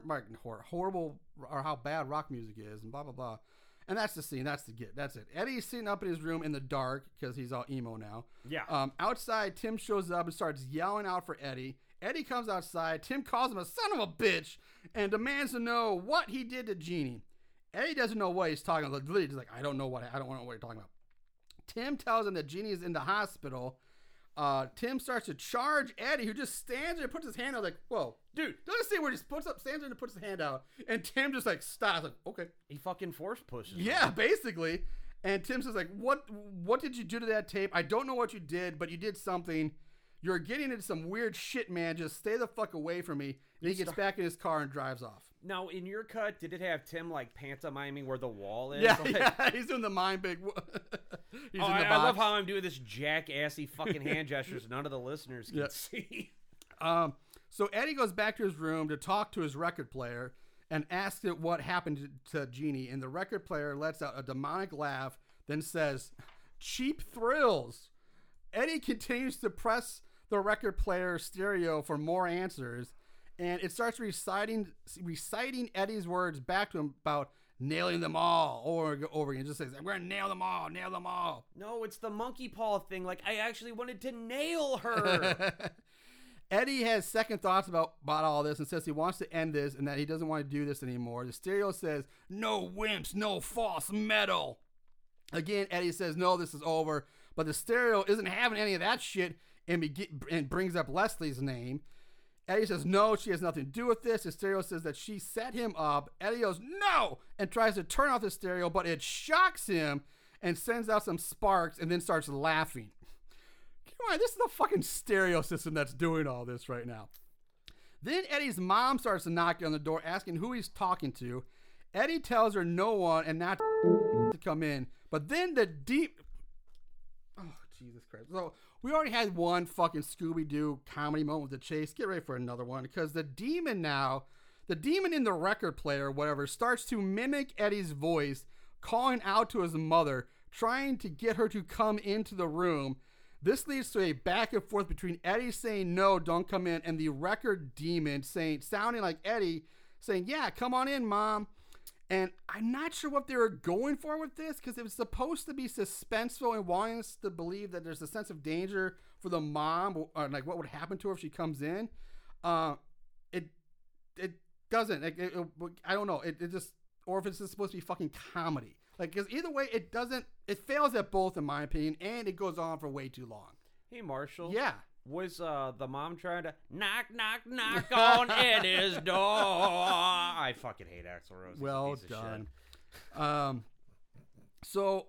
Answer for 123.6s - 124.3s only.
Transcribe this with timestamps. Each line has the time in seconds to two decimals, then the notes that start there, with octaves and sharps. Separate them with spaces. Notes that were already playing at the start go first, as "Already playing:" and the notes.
Already playing: A4
123.83 F3 G#3
124.13 A#2